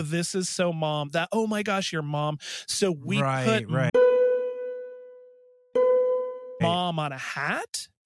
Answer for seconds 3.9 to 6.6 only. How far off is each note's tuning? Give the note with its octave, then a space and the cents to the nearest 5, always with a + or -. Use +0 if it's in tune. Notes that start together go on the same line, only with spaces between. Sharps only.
B4 +15
B4 +35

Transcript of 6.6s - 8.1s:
mom on a hat